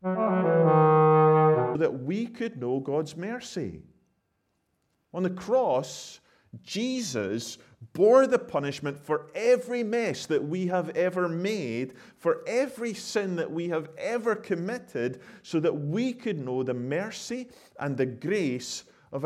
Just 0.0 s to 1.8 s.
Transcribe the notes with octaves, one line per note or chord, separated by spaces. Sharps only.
F#3
A3
F#3
E3
D#3
B2